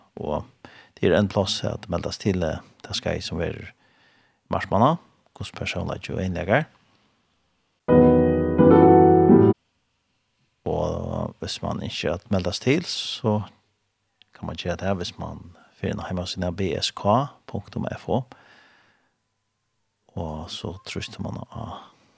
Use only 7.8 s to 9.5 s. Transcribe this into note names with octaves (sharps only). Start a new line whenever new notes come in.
E2 D#3 F#3 B4 D#5
F#2 E3 G3 G4 B4
F#4 A4
F#4 A4
A2 G3